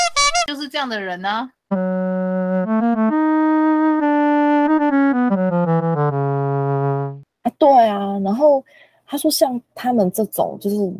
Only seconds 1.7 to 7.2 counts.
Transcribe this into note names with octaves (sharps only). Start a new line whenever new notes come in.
G3
F#3
A3
A#3
A3
D#4
D4
D#4
D4
C#4
B3
G3
F#3
F3
E3
E3
D3
C#3